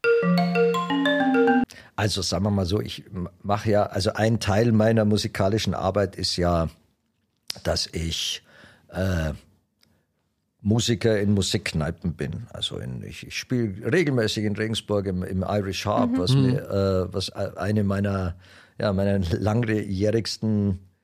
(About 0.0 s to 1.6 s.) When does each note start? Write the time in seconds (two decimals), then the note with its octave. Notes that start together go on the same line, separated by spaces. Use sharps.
0.04 A#4
0.23 F3
0.38 F5
0.55 A#4
0.74 C6
0.90 C#4
1.06 D5
1.20 C4
1.34 A#4
1.47 B3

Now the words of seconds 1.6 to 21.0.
Also sagen wir mal so, ich mache ja, also ein Teil meiner musikalischen Arbeit ist ja, dass ich äh, Musiker in Musikkneipen bin. Also in, ich, ich spiele regelmäßig in Regensburg im, im Irish Harp, mhm. was mir, äh, was eine meiner, ja, meiner langjährigsten